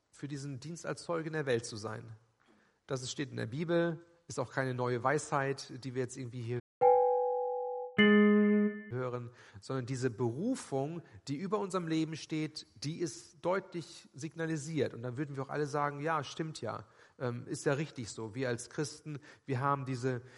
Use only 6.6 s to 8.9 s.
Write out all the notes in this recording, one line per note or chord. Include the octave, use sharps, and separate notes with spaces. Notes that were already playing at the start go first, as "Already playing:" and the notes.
B4 G5 G#5
G#3 A6 C7 F#7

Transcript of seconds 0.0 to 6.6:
für diesen Dienst als Zeuge in der Welt zu sein. Das steht in der Bibel, ist auch keine neue Weisheit, die wir jetzt irgendwie hier